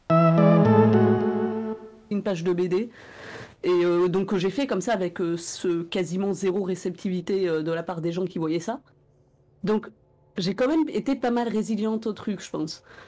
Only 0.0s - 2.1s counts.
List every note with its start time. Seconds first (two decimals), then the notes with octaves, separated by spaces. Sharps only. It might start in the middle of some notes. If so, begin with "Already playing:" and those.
0.10 E3 E5
0.38 G#3 D5
0.65 A2 A4
0.93 G#3 F#4
1.21 A3